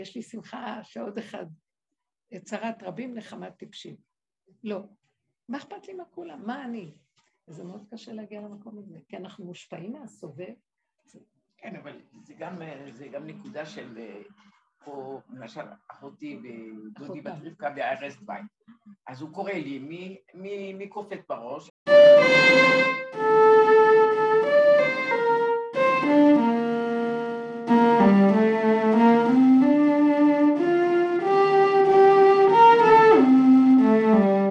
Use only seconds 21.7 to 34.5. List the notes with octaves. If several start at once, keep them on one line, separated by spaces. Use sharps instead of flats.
D5
C5
A4
A4
D5
C5
A#4
C5
D4
A#3
A#3
G3
A3
A#3
C4
D4
F4
G4
G4
A#4
A4
C4
A3
G3